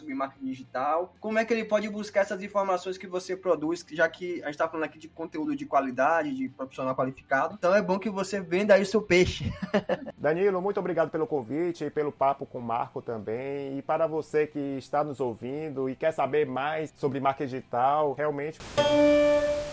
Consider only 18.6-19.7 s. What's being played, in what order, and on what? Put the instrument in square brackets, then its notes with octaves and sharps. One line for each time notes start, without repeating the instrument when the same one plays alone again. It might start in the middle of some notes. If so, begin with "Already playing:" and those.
[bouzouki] D4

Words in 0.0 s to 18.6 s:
sobre marketing digital. Como é que ele pode buscar essas informações que você produz, já que a gente está falando aqui de conteúdo de qualidade, de profissional qualificado. Então é bom que você venda aí o seu peixe. Danilo, muito obrigado pelo convite e pelo papo com o Marco também. E para você que está nos ouvindo e quer saber mais sobre marketing digital, realmente,